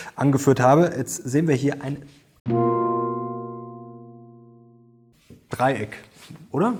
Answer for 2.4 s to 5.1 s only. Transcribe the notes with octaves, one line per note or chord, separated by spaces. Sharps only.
B2 A#3 F4